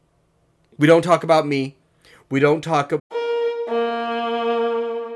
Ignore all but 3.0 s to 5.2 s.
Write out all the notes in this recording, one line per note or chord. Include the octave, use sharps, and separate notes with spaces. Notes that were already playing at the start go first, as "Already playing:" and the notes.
A#4
A#3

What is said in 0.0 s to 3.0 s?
We don't talk about me. We don't talk.